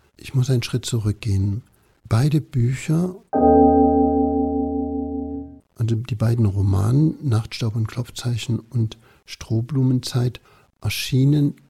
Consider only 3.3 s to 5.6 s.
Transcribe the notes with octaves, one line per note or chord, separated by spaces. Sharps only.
D#2 B3 C#4 A4 D#5 G5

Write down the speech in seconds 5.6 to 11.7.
also die beiden Romanen Nachtstaub und Klopfzeichen und Strohblumenzeit, erschienen